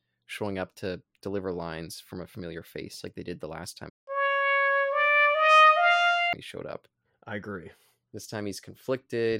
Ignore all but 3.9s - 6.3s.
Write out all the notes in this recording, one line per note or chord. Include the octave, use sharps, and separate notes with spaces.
C#5
D5
D#5
F5